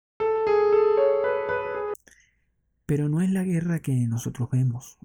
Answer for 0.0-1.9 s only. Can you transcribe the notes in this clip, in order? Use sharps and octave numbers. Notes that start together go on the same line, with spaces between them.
A4
G#4
A4
C#5
B4
B4
G#4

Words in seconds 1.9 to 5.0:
Pero no es la guerra que nosotros vemos